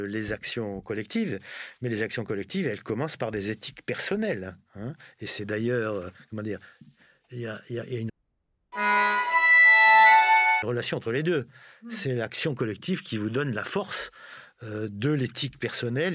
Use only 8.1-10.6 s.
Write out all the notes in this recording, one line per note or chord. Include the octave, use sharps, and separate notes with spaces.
G#3 B5
E5
A5
F#5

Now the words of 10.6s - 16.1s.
relation entre les deux. Mmh. C'est l'action collective qui vous donne la force euh, de l'éthique personnelle